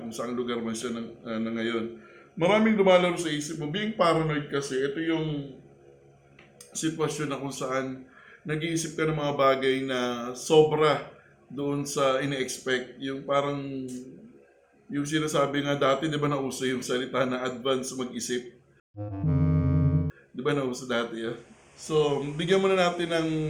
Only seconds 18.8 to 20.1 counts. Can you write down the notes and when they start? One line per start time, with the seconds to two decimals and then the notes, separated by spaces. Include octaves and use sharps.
18.97 G#2
19.10 G2
19.23 F2 D#3
19.32 C#3
19.40 D#3
19.63 C#3
19.73 D#3
19.82 C#3
19.92 D#3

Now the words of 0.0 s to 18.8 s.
kung saang lugar man siya ng, ah, na ngayon. Maraming lumalaro sa isip mo. Being paranoid kasi, ito yung sitwasyon na kung saan nag-iisip ka ng mga bagay na sobra doon sa ine-expect. Yung parang yung sinasabi nga dati, di ba nauso yung salita na advance mag-isip?